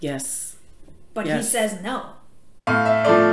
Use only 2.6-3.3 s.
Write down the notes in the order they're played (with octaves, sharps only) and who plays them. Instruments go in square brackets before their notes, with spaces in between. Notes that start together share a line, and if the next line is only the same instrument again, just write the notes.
[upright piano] A2 F5
E5
F3 A3 D5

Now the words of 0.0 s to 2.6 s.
Yes. but he says no.